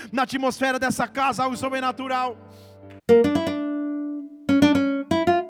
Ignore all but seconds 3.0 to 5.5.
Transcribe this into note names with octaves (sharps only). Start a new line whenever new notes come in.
A#3
D4
E4
D4
C#4
D4
C#4
E4
F4